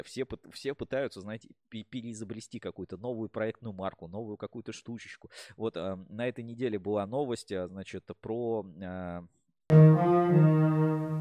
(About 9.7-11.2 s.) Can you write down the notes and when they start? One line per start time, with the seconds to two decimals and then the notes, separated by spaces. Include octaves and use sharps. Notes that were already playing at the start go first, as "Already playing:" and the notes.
Already playing: D#3
9.97 F3
10.32 D#3